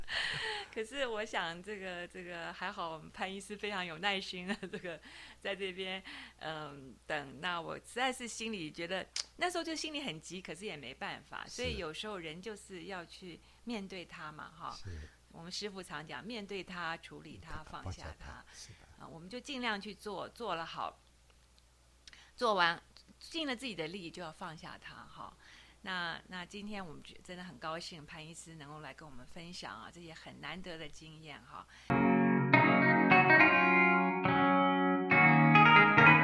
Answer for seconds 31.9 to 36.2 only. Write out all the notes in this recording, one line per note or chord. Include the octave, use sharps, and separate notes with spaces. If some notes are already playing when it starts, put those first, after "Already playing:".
Already playing: C#3 F#3 A#3
C#3 F#3 A#3 D#4
D#4
F#3 F#4
D#4
F#3 C#4 F4
F#3 C#4
D#3 F#3 A#3 C#4 F#4
G#4
A#4
G#3 G#4
D#3 A#3 C#4 A#4
B4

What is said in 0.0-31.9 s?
可是我想，这个这个还好，我们潘医师非常有耐心的，这个在这边嗯等。那我实在是心里觉得那时候就心里很急，可是也没办法。所以有时候人就是要去面对他嘛，哈。是我们师傅常讲，面对它，处理它，放下它。是，啊，我们就尽量去做，做了好，做完尽了自己的力，就要放下它哈。那那今天我们觉真的很高兴，潘医师能够来跟我们分享啊这些很难得的经验哈。